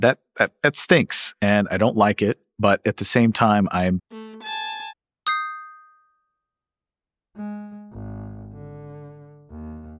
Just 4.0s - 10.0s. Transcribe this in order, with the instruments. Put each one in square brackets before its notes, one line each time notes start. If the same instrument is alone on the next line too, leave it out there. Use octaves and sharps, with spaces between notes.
[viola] A3
G#5 A5
[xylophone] D#6 G6 C7
[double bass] G#3
G#1
D3
D#2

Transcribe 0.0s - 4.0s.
that, that that stinks and I don't like it, but at the same time I'm